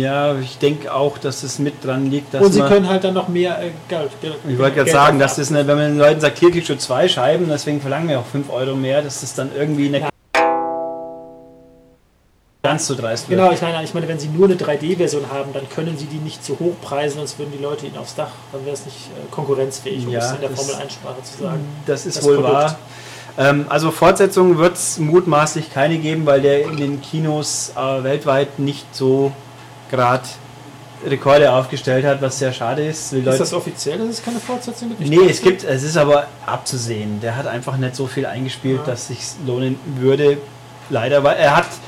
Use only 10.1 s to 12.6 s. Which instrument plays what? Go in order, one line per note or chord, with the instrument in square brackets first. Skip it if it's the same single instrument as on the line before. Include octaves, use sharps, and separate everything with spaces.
[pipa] C3 E3